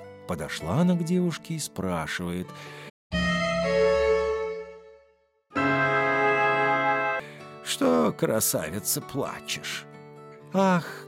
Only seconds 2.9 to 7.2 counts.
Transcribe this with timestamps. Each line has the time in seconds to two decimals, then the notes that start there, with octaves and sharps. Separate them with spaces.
3.12 C#2 F3 D#5 E5 C7
3.62 A4 C#5
5.56 C#3 G#4 C5 E5 E6 G6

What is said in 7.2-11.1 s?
«Что, красавица, плачешь?» «Ах!»—